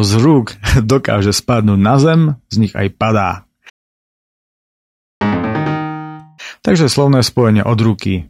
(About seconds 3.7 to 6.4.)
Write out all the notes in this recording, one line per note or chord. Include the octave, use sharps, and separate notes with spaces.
G#2
F2
A2
D#3
D#3